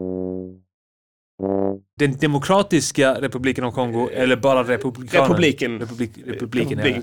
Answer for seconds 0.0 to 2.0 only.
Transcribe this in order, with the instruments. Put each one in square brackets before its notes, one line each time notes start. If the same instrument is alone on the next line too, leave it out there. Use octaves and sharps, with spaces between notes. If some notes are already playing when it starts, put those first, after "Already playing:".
Already playing: [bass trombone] F#2
G2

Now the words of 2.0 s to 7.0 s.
Den demokratiska republiken av Kongo eller bara republikanen? Republiken. Republik, republiken, Republiken.